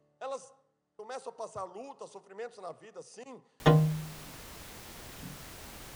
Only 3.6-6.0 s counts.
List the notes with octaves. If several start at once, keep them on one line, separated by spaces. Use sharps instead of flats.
D#3 D4 F4 B4